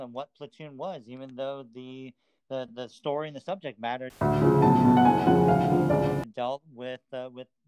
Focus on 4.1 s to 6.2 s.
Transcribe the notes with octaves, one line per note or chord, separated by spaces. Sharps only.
D2
C#3 F3
B1 A5
B2
F#5
F#1 G#5
F2 C#3 F3 F#5
D2 F5
D3 F3
C#2 D5